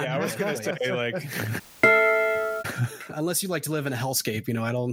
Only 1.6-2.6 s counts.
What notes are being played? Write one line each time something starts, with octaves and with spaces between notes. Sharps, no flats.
A4 E5 F6 C7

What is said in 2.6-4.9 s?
unless you like to live in a hellscape, you know, I don't.